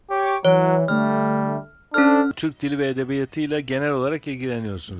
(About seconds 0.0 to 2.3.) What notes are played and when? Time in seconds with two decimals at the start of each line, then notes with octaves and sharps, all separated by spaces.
0.10 G4 C#5 C#6 D6
0.45 E3 F#3 C#5
0.88 D3 G3 A3 F6
1.94 C#4 D4 A4 C5 F6